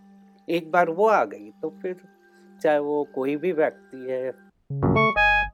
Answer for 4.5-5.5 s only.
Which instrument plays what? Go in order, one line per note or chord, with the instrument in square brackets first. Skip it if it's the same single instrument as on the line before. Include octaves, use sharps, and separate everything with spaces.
[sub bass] C#3
[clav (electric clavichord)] A#1 F#2
[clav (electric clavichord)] A3 [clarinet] C#6
[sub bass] G1 [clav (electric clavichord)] D#5 [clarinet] G#5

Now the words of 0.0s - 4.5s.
एक बार वो आ गई तो फिर चाहे वो कोई भी व्यक्ति है,